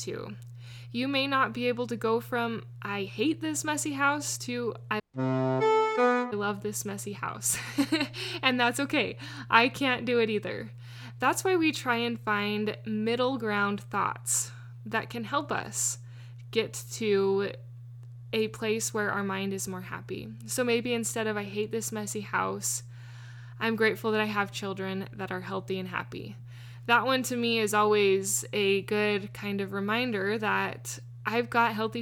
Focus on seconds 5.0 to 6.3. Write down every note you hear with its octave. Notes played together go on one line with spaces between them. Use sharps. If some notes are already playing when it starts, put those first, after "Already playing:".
C3
A4
B3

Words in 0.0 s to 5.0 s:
to. You may not be able to go from, I hate this messy house, to, I